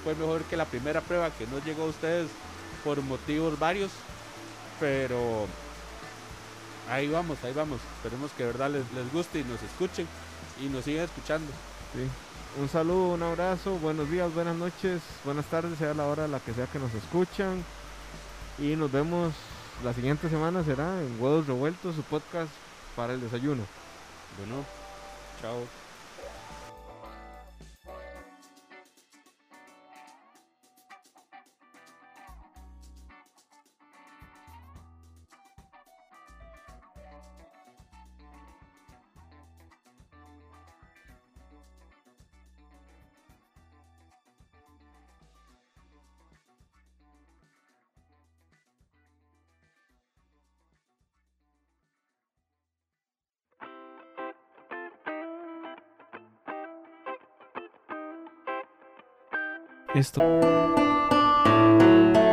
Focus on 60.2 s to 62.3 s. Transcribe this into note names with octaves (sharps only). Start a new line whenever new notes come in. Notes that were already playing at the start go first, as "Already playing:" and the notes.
Already playing: E3
D4
D4
D4
A2
F#3
A3